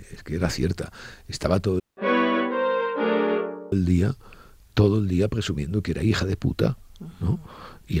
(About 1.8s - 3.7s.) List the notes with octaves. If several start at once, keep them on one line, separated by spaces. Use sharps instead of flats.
G3 B3 E4 B4 C#5
A#4 C5
F#3 A3 D4 G#4 A#4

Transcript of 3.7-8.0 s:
el día, todo el día presumiendo que era hija de puta, ¿no? Y